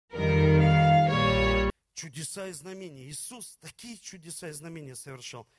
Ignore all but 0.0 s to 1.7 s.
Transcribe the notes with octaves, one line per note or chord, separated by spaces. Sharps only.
F2 D#3 G3 A#4
F5
A#1 A#2 G3 C#5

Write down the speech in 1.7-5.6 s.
чудеса и знамения. Иисус такие чудеса и знамения совершал.